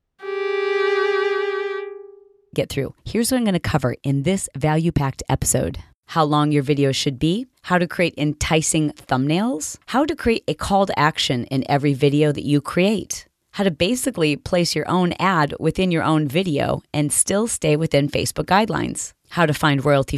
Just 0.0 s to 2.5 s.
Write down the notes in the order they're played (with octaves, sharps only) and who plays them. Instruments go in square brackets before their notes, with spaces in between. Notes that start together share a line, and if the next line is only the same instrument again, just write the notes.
[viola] G4 G#4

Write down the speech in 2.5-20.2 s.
get through. Here's what I'm going to cover in this value packed episode how long your video should be, how to create enticing thumbnails, how to create a call to action in every video that you create, how to basically place your own ad within your own video and still stay within Facebook guidelines, how to find royalty